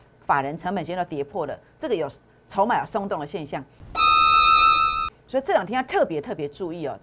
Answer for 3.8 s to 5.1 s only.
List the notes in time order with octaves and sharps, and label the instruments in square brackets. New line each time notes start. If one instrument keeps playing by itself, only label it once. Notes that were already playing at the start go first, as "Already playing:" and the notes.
[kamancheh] D#6 E6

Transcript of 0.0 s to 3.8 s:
法人成本线都跌破了，这个有筹码松动的现象，